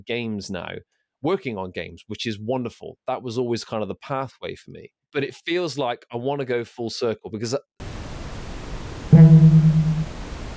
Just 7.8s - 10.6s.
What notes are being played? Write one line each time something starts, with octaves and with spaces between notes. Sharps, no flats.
D#3 E3